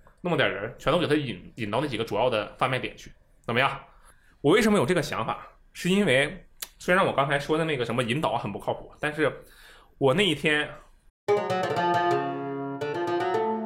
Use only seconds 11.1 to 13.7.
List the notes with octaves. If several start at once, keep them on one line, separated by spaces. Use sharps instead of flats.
G#3
F#3
F#3
F3
D3
F3
F3
C#3
D3
F3
F3
F#3
A3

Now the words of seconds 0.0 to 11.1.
那么点人，全都给他引引到那几个主要的贩卖点去，怎么样？我为什么有这个想法？是因为虽然我刚才说的那个什么引导很不靠谱，但是我那一天